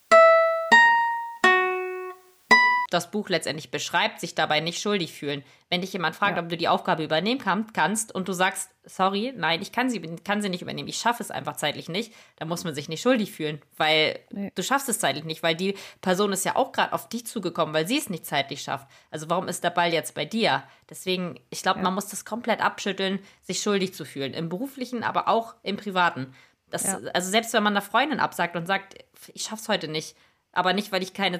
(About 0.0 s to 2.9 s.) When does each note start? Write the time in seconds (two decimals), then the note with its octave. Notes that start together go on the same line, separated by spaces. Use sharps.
0.11 E5
0.72 A#5
1.44 F#4
2.51 B5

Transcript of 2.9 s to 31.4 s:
das Buch letztendlich beschreibt, sich dabei nicht schuldig fühlen. Wenn dich jemand fragt, ja. ob du die Aufgabe übernehmen kann, kannst und du sagst, sorry, nein, ich kann sie, kann sie nicht übernehmen, ich schaffe es einfach zeitlich nicht, dann muss man sich nicht schuldig fühlen, weil nee. du schaffst es zeitlich nicht, weil die Person ist ja auch gerade auf dich zugekommen, weil sie es nicht zeitlich schafft. Also warum ist der Ball jetzt bei dir? Deswegen, ich glaube, ja. man muss das komplett abschütteln, sich schuldig zu fühlen. Im beruflichen, aber auch im privaten. Das, ja. Also selbst wenn man einer Freundin absagt und sagt, ich schaff's heute nicht, aber nicht, weil ich keine